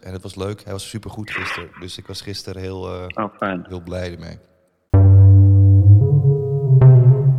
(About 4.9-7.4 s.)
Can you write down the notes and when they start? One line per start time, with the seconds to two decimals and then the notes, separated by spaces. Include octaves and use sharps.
4.94 G2
5.80 G#2
6.01 C#3
6.10 D3
6.24 C#3
6.66 C3
6.81 C3
6.95 B2
7.10 C#3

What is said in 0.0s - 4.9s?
En het was leuk. Hij was supergoed gisteren. Dus ik was gisteren heel... eh, Oh, fijn. heel blij ermee.